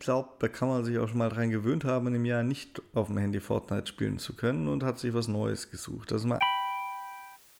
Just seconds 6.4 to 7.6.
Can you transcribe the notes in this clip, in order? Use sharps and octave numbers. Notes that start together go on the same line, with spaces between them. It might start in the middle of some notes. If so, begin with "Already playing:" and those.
G5 B5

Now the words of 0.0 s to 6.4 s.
glaube, da kann man sich auch schon mal dran gewöhnt haben, im Jahr nicht auf dem Handy Fortnite spielen zu können und hat sich was Neues gesucht. Das ist mal